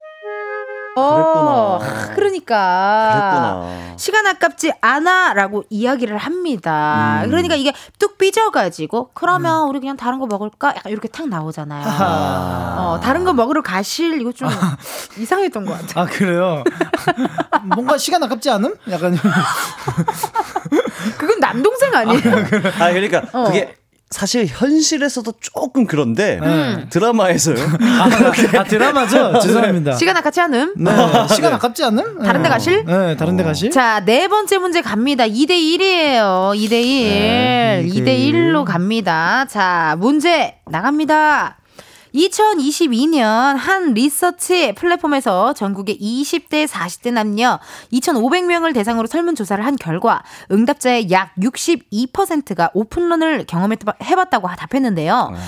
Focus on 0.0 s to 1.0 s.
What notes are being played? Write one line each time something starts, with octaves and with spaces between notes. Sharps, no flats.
D#5
G#4
C5
G#4